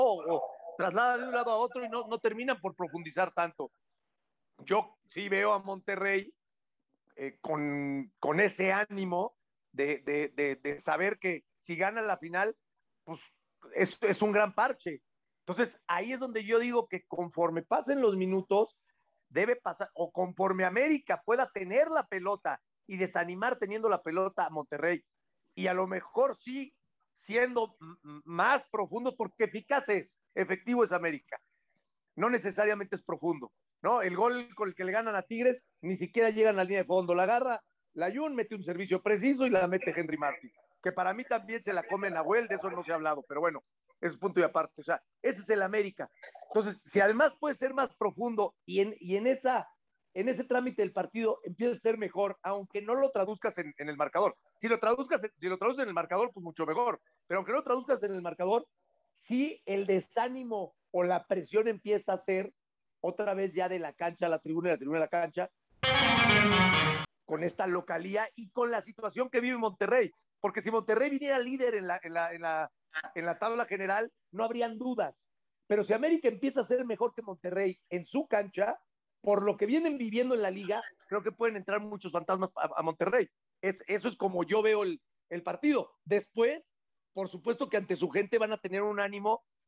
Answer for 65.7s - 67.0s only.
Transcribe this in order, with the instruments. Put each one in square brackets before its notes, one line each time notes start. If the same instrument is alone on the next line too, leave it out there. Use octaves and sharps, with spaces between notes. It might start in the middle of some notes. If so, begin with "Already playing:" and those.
[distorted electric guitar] C4
C#4
A#3
C4
A#3
G#3
F#3
D#3